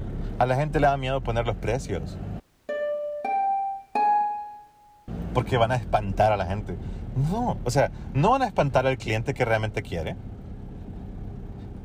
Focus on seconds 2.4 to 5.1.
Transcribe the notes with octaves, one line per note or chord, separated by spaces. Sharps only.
D5
G5
G#5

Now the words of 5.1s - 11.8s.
porque van a espantar a la gente. No, o sea, no van a espantar al cliente que realmente quiere